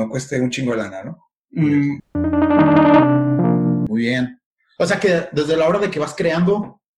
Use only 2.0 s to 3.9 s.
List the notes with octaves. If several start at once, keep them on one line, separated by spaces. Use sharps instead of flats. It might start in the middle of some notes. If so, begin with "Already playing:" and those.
F2 D4
D#4
D4
D#4
D4
D#3 G3 A#3 D#4
D4
D#4
D4
D#4
C3 D4
F3 A#3